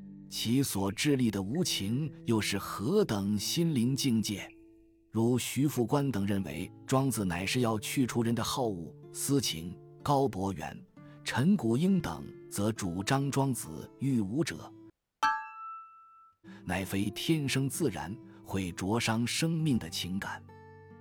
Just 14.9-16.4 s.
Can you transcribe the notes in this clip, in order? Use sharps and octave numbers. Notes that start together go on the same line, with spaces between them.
A5 D6 E6 G6 G#6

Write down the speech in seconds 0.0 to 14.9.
其所致力的无情又是何等心灵境界。如徐复观等认为，庄子乃是要去除人的好恶、私情。高伯远。陈谷英等则主张庄子欲无者，